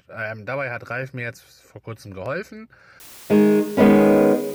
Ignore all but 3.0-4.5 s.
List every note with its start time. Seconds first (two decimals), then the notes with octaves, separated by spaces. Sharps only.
3.30 D#3 G#3
3.77 D#3 G#3 B3 C#4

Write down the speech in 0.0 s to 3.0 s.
Ähm, dabei hat Ralf mir jetzt vor kurzem geholfen